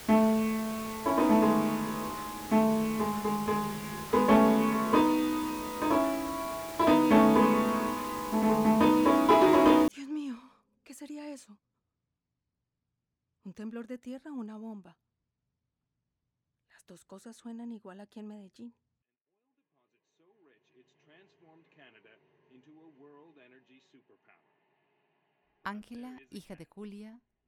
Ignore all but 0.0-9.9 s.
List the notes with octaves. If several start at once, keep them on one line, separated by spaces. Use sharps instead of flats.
A3
C#4 E4
B3 D#4
A3
G#3
A3
G#3
G#3
G#3
G#3 B3
A3 C#4
B3 D#4
D#4
C#4 E4
E4
B3 D#4
A3 C#4
G#3 B3
A3
A3
G#3
A3
B3 D#4
C#4 E4
E4 G#4
D#4 F#4
C#4 E4
B3 D#4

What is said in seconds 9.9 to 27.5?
Dios mío, ¿qué sería eso? ¿Un temblor de tierra o una bomba? Las dos cosas suenan igual aquí en Medellín. so rich it's transformed Canada into a world energy superpower. Ángela, hija de Julia,